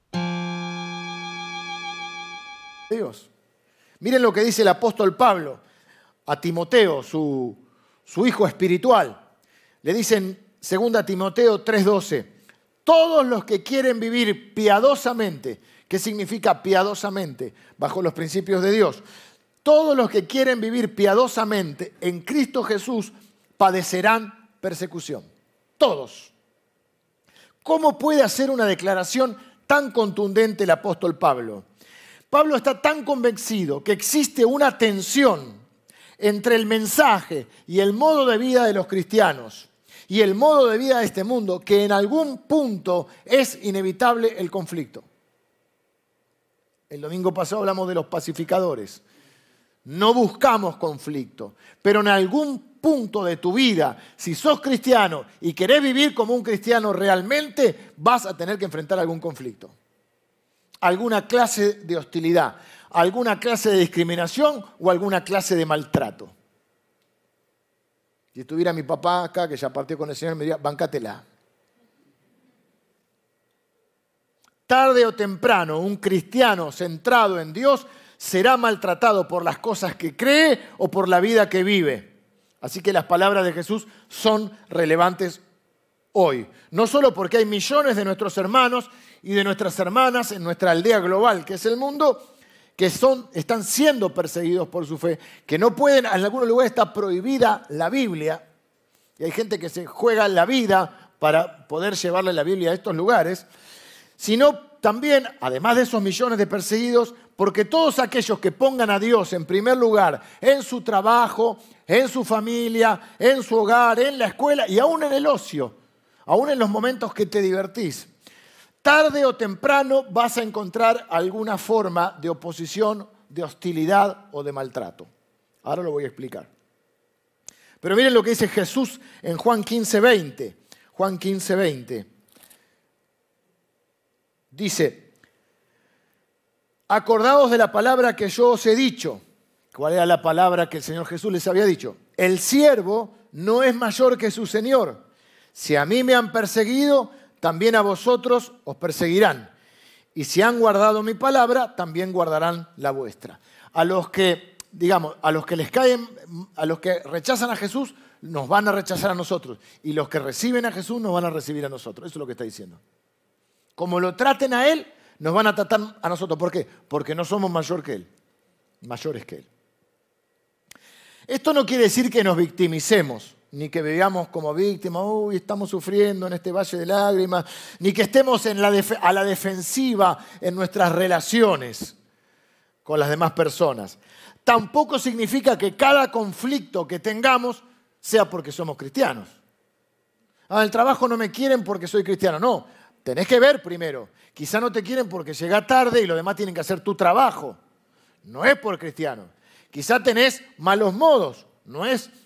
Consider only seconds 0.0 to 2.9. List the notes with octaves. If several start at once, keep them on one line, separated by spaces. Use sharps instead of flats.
F3 G#5 D6